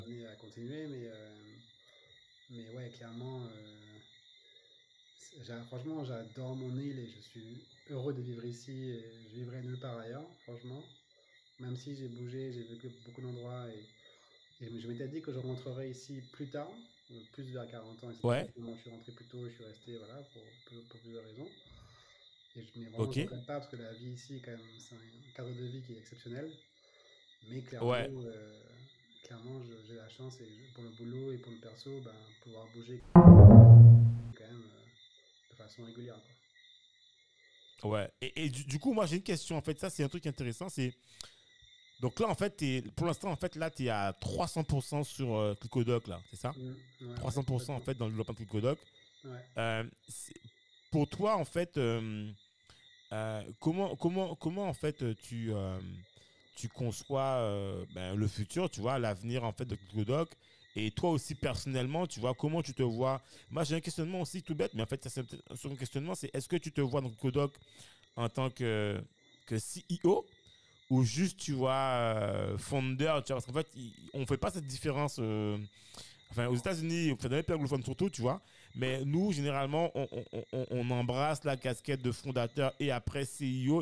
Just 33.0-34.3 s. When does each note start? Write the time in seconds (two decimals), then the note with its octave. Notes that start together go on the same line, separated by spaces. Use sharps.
33.16 F3
33.27 G2
33.39 G#2
33.51 A#2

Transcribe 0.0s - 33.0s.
amené à continuer, mais, mais ouais, clairement, franchement, j'adore mon île et je suis heureux de vivre ici et je vivrai nulle part ailleurs, franchement. Même si j'ai bougé, j'ai vécu beaucoup d'endroits et, et je m'étais dit que je rentrerais ici plus tard, plus vers 40 ans, etc. Ouais. Finalement, je suis rentré plus tôt, je suis resté, voilà, pour, pour, pour plusieurs raisons. Et je ne vraiment Ok. je regrette pas parce que la vie ici, quand même, c'est un cadre de vie qui est exceptionnel. Mais clairement, Ouais. euh, clairement j'ai la chance et pour le boulot et pour le perso, ben, pouvoir bouger